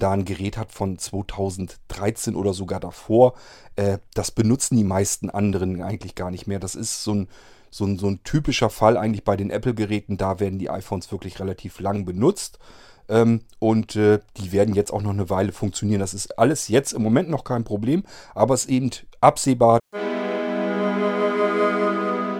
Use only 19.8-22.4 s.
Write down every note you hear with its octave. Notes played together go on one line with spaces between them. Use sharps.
G3 G#3 B3 E4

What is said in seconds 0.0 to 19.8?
da ein Gerät hat von 2013 oder sogar davor, äh, das benutzen die meisten anderen eigentlich gar nicht mehr. Das ist so ein, so ein, so ein typischer Fall eigentlich bei den Apple-Geräten. Da werden die iPhones wirklich relativ lang benutzt. Ähm, und äh, die werden jetzt auch noch eine Weile funktionieren. Das ist alles jetzt im Moment noch kein Problem, aber es ist eben absehbar,